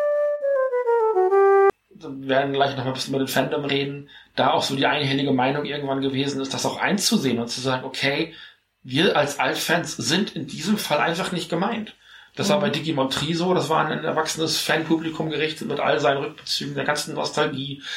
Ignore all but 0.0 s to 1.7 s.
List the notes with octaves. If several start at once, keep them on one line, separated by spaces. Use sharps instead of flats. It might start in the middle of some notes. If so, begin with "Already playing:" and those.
Already playing: D5
C#5
C5
B4
A#4
A4
F#4
G4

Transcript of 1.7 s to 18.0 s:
wir werden gleich noch mal ein bisschen über den Fandom reden, da auch so die einhellige Meinung irgendwann gewesen ist, das auch einzusehen und zu sagen, okay, wir als Altfans sind in diesem Fall einfach nicht gemeint. Das war bei Digimon Triso, das war ein erwachsenes Fanpublikum gerichtet mit all seinen Rückbezügen, der ganzen Nostalgie,